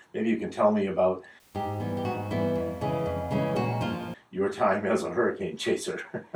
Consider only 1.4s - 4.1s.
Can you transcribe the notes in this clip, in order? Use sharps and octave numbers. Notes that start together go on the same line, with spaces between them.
G#2 G4
E3 G3 B3
G4
G#2 F#4
E3 G3 B3 E4
F2
C#3 E3 G#3 C#4
F2
C#3 E3 G#3 C#4
A#2 F#4
F3 A#3 F4